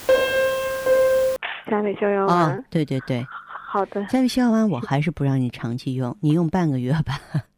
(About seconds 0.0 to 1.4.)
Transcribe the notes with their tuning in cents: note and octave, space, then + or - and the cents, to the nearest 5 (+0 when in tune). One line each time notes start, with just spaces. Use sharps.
C5 +15
C5 +0